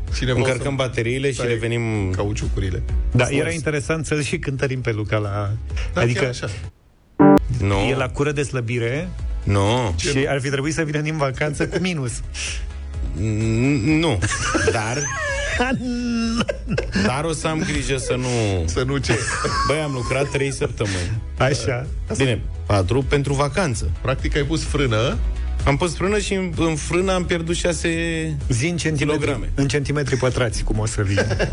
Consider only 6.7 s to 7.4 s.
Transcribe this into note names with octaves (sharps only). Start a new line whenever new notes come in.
D3 G3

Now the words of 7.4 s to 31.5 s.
Nu, e la cură de slăbire nu, și ar fi trebuit să vină din vacanță cu minus. N- nu. Dar... Dar o să am grijă să nu... Să nu ce. Băi, am lucrat trei săptămâni. Așa. Bine, patru pentru vacanță. Practic ai pus frână. Am pus frână și în, în frână am pierdut șase... Zi în centimetri, Kilograme. în centimetri pătrați, cum o să vină.